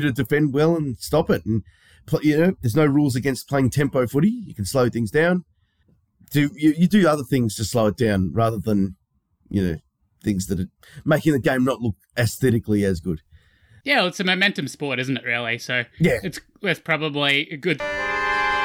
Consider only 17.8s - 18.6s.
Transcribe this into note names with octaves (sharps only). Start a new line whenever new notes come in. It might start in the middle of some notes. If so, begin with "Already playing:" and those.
Already playing: G3 D4
G#4 C5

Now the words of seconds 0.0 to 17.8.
to defend well and stop it. And you know, there's no rules against playing tempo footy. You can slow things down. Do you, you do other things to slow it down rather than you know things that are making the game not look aesthetically as good. Yeah, well, it's a momentum sport, isn't it? Really, so Yeah, it's it's probably a good